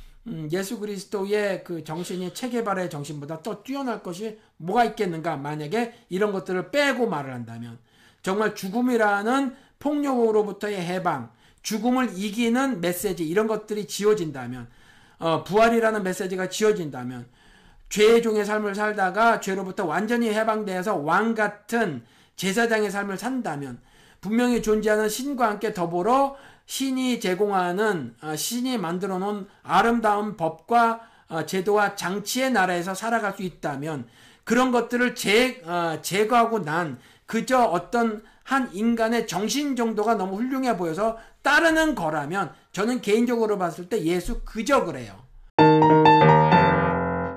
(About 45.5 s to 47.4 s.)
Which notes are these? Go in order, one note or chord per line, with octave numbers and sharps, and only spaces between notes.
D#3 A5
A#5
D#3
A5
D#2
A#5
F1 A5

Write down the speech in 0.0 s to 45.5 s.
음, 예수 그리스도의 그 정신이 체계발의 정신보다 더 뛰어날 것이 뭐가 있겠는가? 만약에 이런 것들을 빼고 말을 한다면 정말 죽음이라는 폭력으로부터의 해방, 죽음을 이기는 메시지 이런 것들이 지어진다면 어, 부활이라는 메시지가 지어진다면 죄의 종의 삶을 살다가 죄로부터 완전히 해방되어서 왕 같은 제사장의 삶을 산다면 분명히 존재하는 신과 함께 더불어 신이 제공하는 어, 신이 만들어 놓은 아름다운 법과 어, 제도와 장치의 나라에서 살아갈 수 있다면 그런 것들을 제, 어, 제거하고 난 그저 어떤 한 인간의 정신 정도가 너무 훌륭해 보여서 따르는 거라면 저는 개인적으로 봤을 때 예수 그저 그래요.